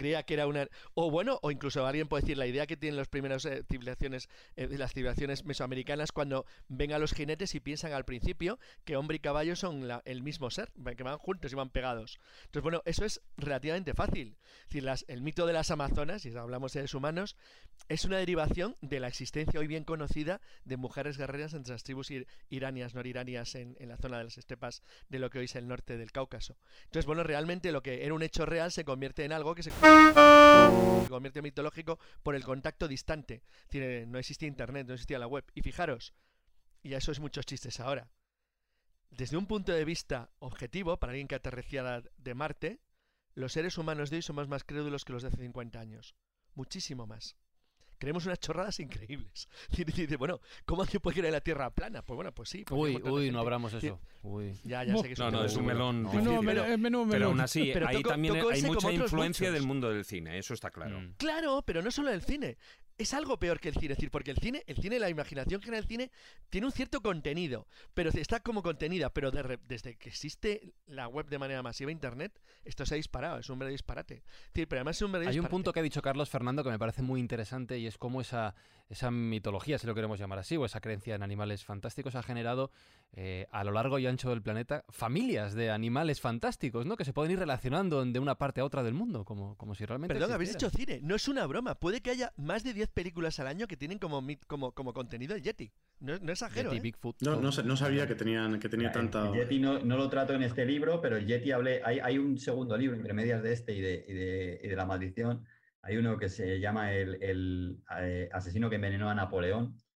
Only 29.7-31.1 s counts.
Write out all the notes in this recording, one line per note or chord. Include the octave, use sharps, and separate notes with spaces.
D#4
D4
A#2 F#3